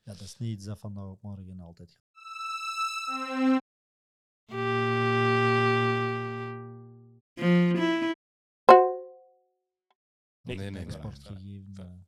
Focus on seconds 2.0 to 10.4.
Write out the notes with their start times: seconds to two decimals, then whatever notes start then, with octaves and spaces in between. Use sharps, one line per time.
2.14 E6
2.58 E6
3.07 C4
4.53 A#2 G4
7.39 F3
7.78 E4
8.69 F#4 C5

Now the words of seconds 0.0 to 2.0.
Ja, dat is niet iets dat vandaag op morgen altijd gaat.